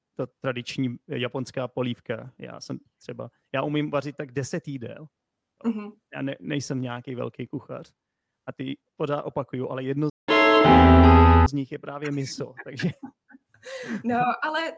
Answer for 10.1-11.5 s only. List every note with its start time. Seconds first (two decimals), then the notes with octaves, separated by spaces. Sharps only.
10.28 D#4 A4 C#5 E5 C6
10.64 E2 A#3 C4 G4 E5
11.04 G#4 A5 D#6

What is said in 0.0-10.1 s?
ta tradiční japonská polívka. Já jsem třeba, já umím vařit tak deset jídel. Mm-hmm. Já ne, nejsem nějaký velký kuchař. A ty pořád opakuju, ale jedno